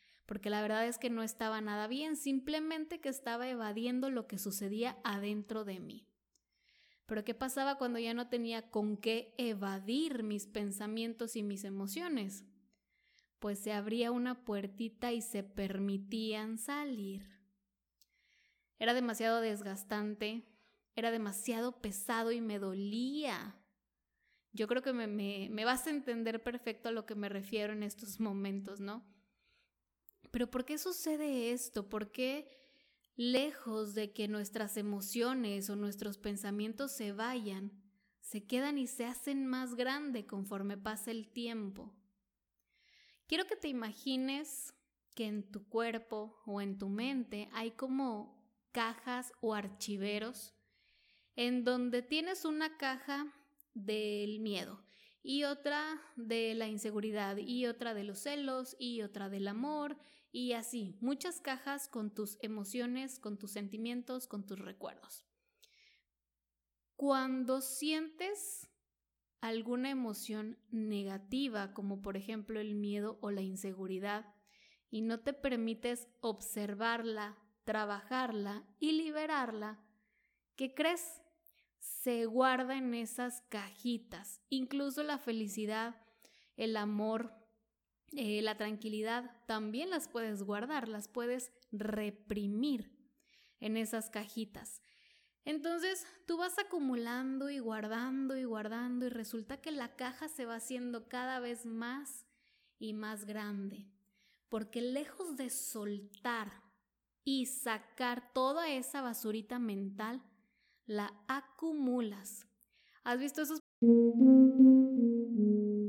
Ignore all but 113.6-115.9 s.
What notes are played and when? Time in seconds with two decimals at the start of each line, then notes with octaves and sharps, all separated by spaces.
113.82 A#3
114.20 C4
114.59 C4
114.97 A#3
115.36 G#3